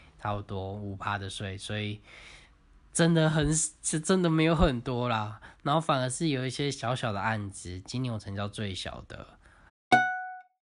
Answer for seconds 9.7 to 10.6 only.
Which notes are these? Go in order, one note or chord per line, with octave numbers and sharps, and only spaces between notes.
F#5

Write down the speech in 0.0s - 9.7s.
差不多五趴的税，所以。真的很是真的没有很多啦，然后反而是有一些小小的案子。今年我成交最小的，